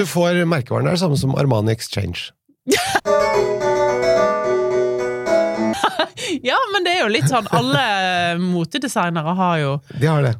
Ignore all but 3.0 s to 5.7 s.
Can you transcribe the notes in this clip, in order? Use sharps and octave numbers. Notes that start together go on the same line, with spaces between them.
G#3 D4
A4 C#5
B2 G#4 B4
B2 D4
D4
B3
C#4 E4
G#3 D4
B2
B2
B3
G#3 C#4 E4
A2